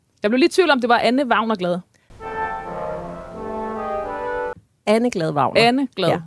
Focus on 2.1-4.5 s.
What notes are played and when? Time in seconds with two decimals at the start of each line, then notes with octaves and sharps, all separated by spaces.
2.21 F#1 F2 A4 G5 A5
2.63 C#2 D#3 F3
3.04 F2 E5
3.33 G2 A3
3.75 G4 G#4 D#5
4.04 D4 G4 A4 B4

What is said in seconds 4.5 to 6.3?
Anne Glad Wagner. Anne Glad Ja.